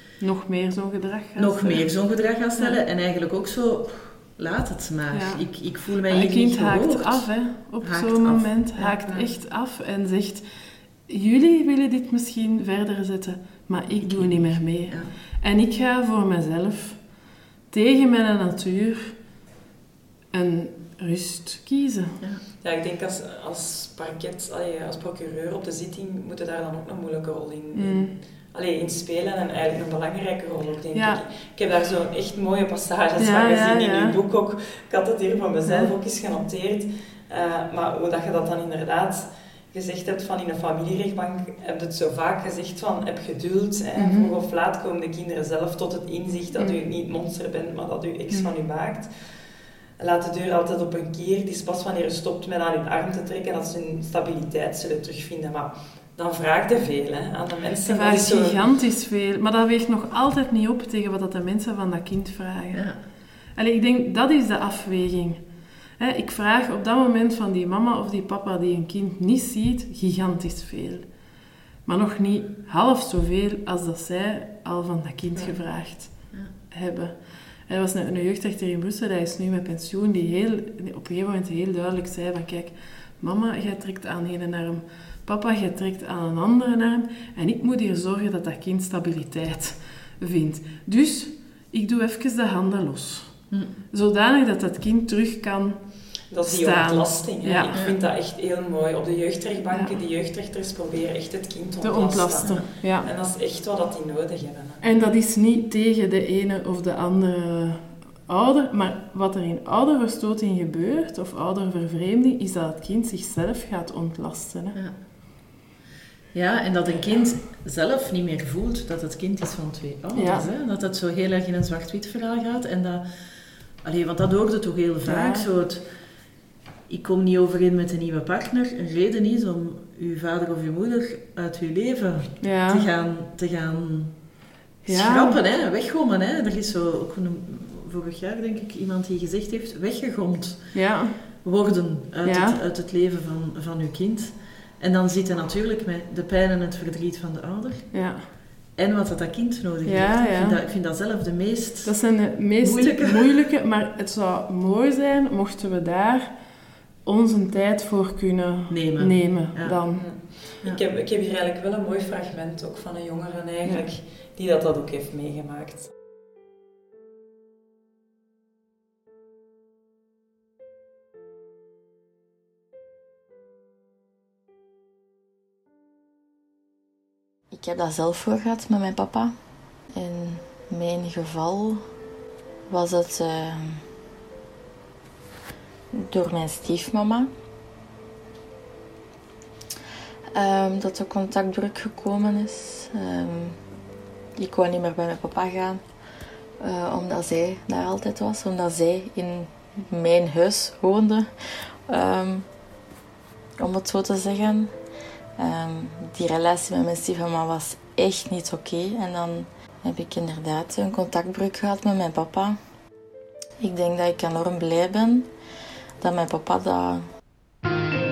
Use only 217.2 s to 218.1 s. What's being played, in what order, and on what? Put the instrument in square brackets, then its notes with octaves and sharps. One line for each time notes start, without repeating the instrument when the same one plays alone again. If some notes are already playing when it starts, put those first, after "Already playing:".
[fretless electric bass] G#2 [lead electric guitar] D#3 [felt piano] F4 F6
[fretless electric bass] A2 D4 [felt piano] C4 C5 E7